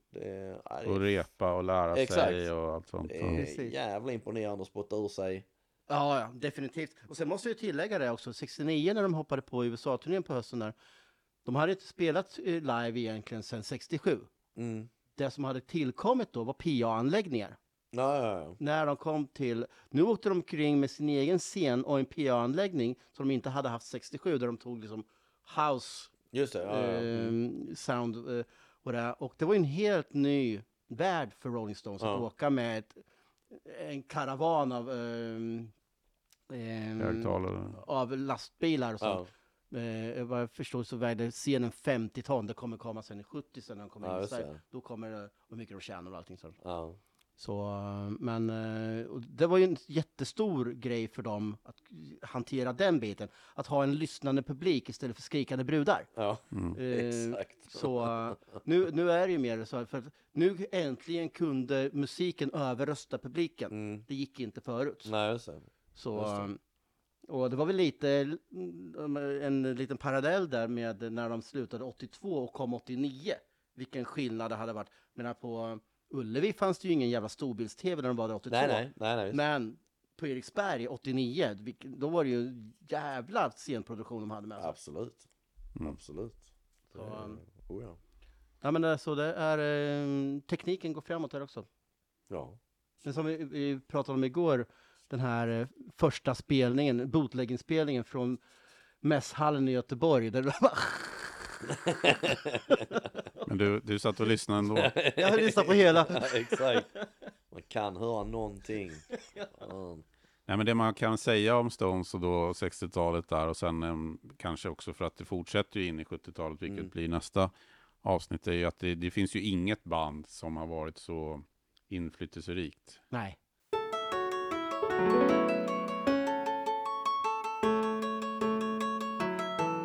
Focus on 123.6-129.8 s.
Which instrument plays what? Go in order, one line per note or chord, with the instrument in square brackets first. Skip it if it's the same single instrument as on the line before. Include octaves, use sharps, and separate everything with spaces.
[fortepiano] A4 [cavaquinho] A5
[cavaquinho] E5
[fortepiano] F#4 [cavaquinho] C#5
[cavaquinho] C#5
[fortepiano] E4 [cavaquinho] E5
[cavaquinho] C#5
[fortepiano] A4
[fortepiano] F#4 [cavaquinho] C#5
[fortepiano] F#3
A3
[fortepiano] B3 [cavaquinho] C#6
[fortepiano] C#4
[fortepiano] E4 [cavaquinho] C#5
[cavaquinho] E5
C#5
C#5
[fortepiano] C#4 [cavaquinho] F#5
[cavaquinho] A4
A4
A4
C#6
C#6
A4
A4
[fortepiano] A3 [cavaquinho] C#5
[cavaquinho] C#5
C#5
C#5
[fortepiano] A3 [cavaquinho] C#5
[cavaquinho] C#5
C#5
C#5
[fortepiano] F#3 [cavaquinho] E4
[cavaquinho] E5
[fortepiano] E3 [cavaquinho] A4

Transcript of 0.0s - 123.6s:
det, det, Och repa och lära Exakt. sig och allt sånt. det Ja. är Precis. jävla imponerande att spotta ur sig. Ja, ja, definitivt. Och sen måste jag tillägga det också, 69 när de hoppade på USA-turnén på hösten där, de hade inte spelat eh, live egentligen sedan 67. Mm. Det som hade tillkommit då var PA-anläggningar. Ja, ja, ja. När de kom till, nu åkte de kring med sin egen scen och en PA-anläggning som de inte hade haft 67, där de tog liksom house Just det. Ja, ja. eh, sound eh, och det. Och det var en helt ny värld för Rolling Stones att Ja. åka med ett, en karavan av ehm, ehm, Högtalare. av lastbilar och sånt. Eh, vad jag förstår så vägde scenen 50 ton. Det kommer komma sen i 70 sen när de kommer Ja, in Sverige. det. Då kommer det, hur mycket de tjänar och allting sånt. Så, men eh, det var ju en jättestor grej för dem att hantera den biten. Att ha en lyssnande publik istället för skrikande brudar. ja. Eh, Exakt. Så nu, nu är det ju mer så för att nu äntligen kunde musiken överrösta publiken. Det gick inte förut. Nej, just det. Så, Just det. och det var väl lite mm, en liten parallell där med när de slutade 82 och kom 89. Vilken skillnad det hade varit. Men på Ullevi fanns det ju ingen jävla storbilds-tv när de var där 82. Nej, nej, nej, nej. Men på Eriksberg 89, vilk- då var det ju jävla scenproduktion de hade med sig. Absolut. Absolut. Det, Så, um, oh, ja. Ja men eh, så det är, eh, tekniken går framåt här också. ja. Men som vi, vi pratade om igår, den här eh, första spelningen, bootleg-inspelningen från mässhallen i Göteborg. Där det bara, Men du, du satt och lyssnade ändå. jag har lyssnat på hela. Exakt. Man kan höra någonting. Ja. Nej, men det man kan säga om Stones och då 60-talet där och sen em, kanske också för att det fortsätter in i 70-talet, vilket Mm. blir nästa avsnitt, är ju att det, det finns ju inget band som har varit så inflytelserikt. Nej.